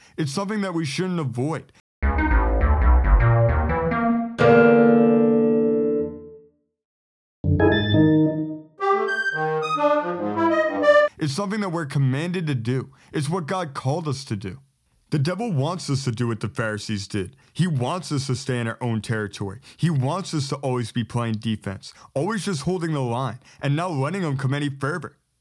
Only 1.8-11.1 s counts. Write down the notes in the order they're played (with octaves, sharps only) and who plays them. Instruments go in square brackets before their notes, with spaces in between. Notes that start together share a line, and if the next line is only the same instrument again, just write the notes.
[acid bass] C#2
D#4
A1
D2
B1
G1
A#2
D#2
E3
A#3
[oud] E2 D3 A#3
[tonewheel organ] F#2 D3
D#4 E4 G#4 A4 G#5
G#2 A6
D#3 D#4
[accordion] G4
A3
G6
D#3
D#6
D4
F3
G#2
E4
D#5
G2
D5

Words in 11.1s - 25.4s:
It's something that we're commanded to do. It's what God called us to do. The devil wants us to do what the Pharisees did. He wants us to stay in our own territory. He wants us to always be playing defense, always just holding the line, and not letting them come any further.